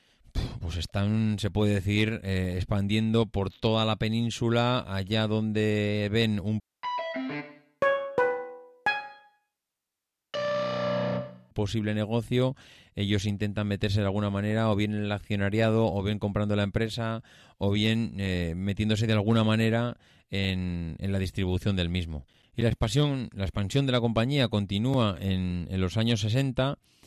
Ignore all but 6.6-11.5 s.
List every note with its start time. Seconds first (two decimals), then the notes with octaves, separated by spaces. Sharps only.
6.84 B5
6.99 E5
7.16 C4
7.29 D3
7.82 C#5
8.18 B4
8.86 G#5
10.35 B1 D5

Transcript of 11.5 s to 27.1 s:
posible negocio, ellos intentan meterse de alguna manera, o bien en el accionariado, o bien comprando la empresa, o bien eh, metiéndose de alguna manera en, en, la distribución del mismo. Y la expansión, la expansión de la compañía continúa en, en los años 60